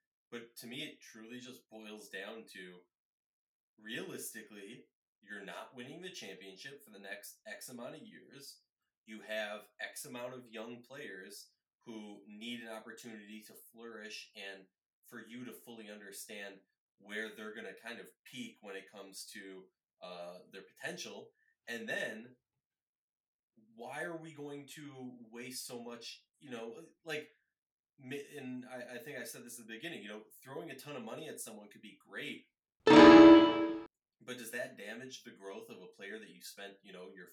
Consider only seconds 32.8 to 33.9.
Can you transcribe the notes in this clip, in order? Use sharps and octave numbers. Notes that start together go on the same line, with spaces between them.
D#4 E4 G#4 A4 D5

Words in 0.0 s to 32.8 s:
But to me, it truly just boils down to realistically, you're not winning the championship for the next X amount of years. You have X amount of young players who need an opportunity to flourish and for you to fully understand where they're going to kind of peak when it comes to uh, their potential. And then why are we going to waste so much? You know, like, and I, I think I said this at the beginning. You know, throwing a ton of money at someone could be great,